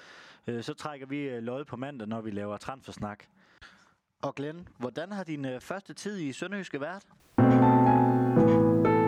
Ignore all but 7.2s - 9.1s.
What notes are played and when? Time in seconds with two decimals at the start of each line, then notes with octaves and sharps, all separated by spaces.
7.38 B2 A3 C4
7.62 A5
7.86 G#5
8.36 A2 E3 B3
8.85 A4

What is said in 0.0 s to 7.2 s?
Øh, så trækker vi øh, lod på mandag, når vi laver transfersnak. Og Glenn, hvordan har din øh, første tid i Sønderjyske været?